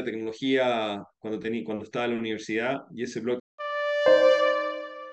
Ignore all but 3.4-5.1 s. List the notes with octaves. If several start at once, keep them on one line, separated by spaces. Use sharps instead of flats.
D5
D#4 C5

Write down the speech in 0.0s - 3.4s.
tecnología cuando, tenía, cuando estaba en la universidad y ese blog